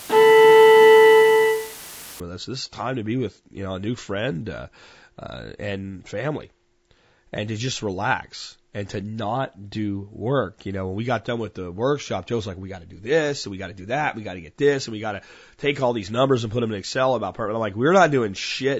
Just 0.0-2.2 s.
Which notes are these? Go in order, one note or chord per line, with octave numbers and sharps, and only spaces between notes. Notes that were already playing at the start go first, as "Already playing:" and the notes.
A4 B5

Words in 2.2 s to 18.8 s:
with us. This is time to be with, you know, a new friend, uh, uh, and family. and to just relax and to not do work. You know, when we got done with the workshop, Joe's like, we got to do this and we got to do that. We got to get this and we got to take all these numbers and put them in Excel about part. I'm like, we're not doing shit